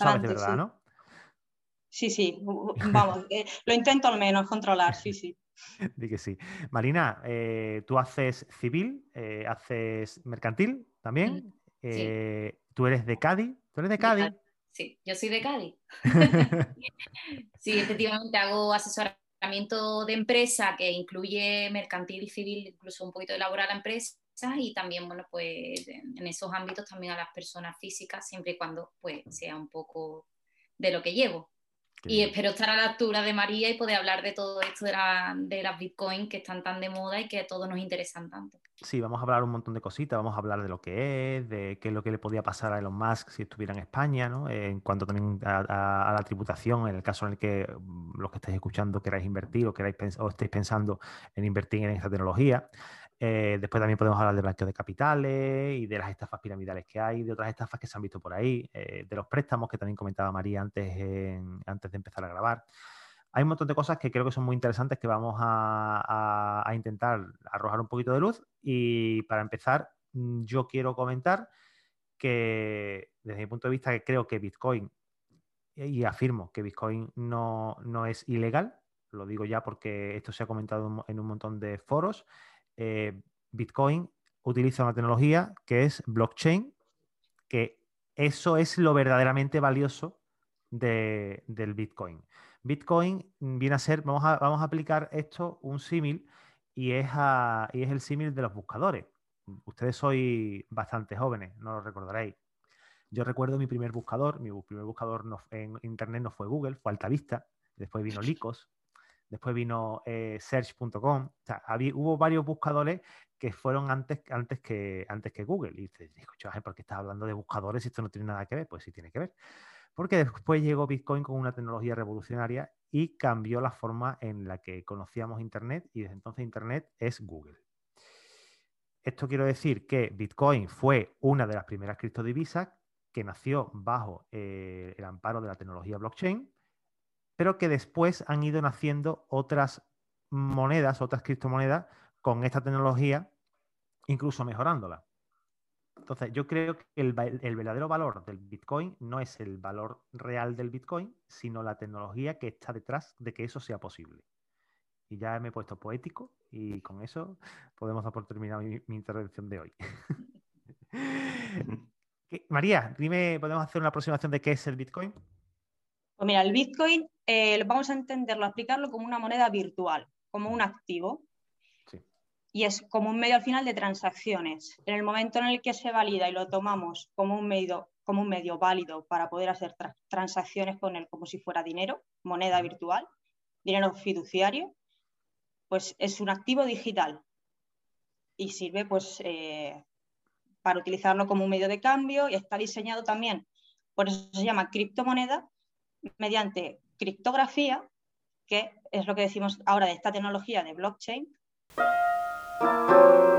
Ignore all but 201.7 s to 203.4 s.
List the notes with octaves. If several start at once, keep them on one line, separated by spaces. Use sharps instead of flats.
D#5 F5
A#3 E4 A5
F3 F#3 C4 G4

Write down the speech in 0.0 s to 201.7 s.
sabes de verdad, ¿no? Sí, sí, vamos, eh, lo intento al menos controlar, sí, sí. Di que sí. Marina, eh, tú haces civil, eh, haces mercantil también. Sí. Tú eres de Cádiz. ¿Tú eres de Cádiz? Sí, yo soy de Cádiz. sí, efectivamente hago asesoramiento de empresa que incluye mercantil y civil, incluso un poquito de elaborar la empresa y también, bueno, pues en esos ámbitos también a las personas físicas, siempre y cuando pues sea un poco de lo que llevo. Y espero estar a la altura de María y poder hablar de todo esto de, de las Bitcoin que están tan de moda y que a todos nos interesan tanto. Sí, vamos a hablar un montón de cositas, vamos a hablar de lo que es, de qué es lo que le podía pasar a Elon Musk si estuviera en España, ¿no? en cuanto también a, la tributación, en el caso en el que mm, los que estáis escuchando queráis invertir o, queráis o estéis pensando en invertir en esta tecnología. Eh, después también podemos hablar de blanqueo de capitales y de las estafas piramidales que hay, de otras estafas que se han visto por ahí, eh, de los préstamos que también comentaba María antes, antes de empezar a grabar. Hay un montón de cosas que creo que son muy interesantes que vamos a, intentar arrojar un poquito de luz. Y para empezar, mm, yo quiero comentar que desde mi punto de vista creo que Bitcoin, y afirmo que Bitcoin no, no es ilegal, lo digo ya porque esto se ha comentado en un montón de foros, eh, Bitcoin utiliza una tecnología que es blockchain, que eso es lo verdaderamente valioso del Bitcoin. Bitcoin viene a ser, vamos a, vamos a aplicar esto, un símil, y, es y es el símil de los buscadores. Ustedes sois bastante jóvenes, no lo recordaréis. Yo recuerdo mi primer buscador, mi primer buscador en Internet no fue Google, fue Altavista, después vino Lycos, después vino eh, search.com. O sea, hubo varios buscadores que fueron antes, que, Google. Y te ¿por qué estás hablando de buscadores y esto no tiene nada que ver? Pues sí tiene que ver. Porque después llegó Bitcoin con una tecnología revolucionaria y cambió la forma en la que conocíamos Internet y desde entonces Internet es Google. Esto quiero decir que Bitcoin fue una de las primeras criptodivisas que nació bajo eh, el amparo de la tecnología blockchain pero que después han ido naciendo otras monedas, otras criptomonedas con esta tecnología, incluso mejorándola. Entonces, yo creo que el, verdadero valor del Bitcoin no es el valor real del Bitcoin, sino la tecnología que está detrás de que eso sea posible. Y ya me he puesto poético y con eso podemos dar por terminado mi, intervención de hoy. María, dime, ¿podemos hacer una aproximación de qué es el Bitcoin? Pues mira, el Bitcoin eh, vamos a entenderlo, aplicarlo como una moneda virtual, como un activo. Y es como un medio al final de transacciones. En el momento en el que se valida y lo tomamos como un medio, como un medio válido para poder hacer transacciones con él como si fuera dinero, moneda virtual, dinero fiduciario, pues es un activo digital y sirve pues eh, para utilizarlo como un medio de cambio y está diseñado también Por eso se llama criptomoneda mediante criptografía, que es lo que decimos ahora de esta tecnología de blockchain,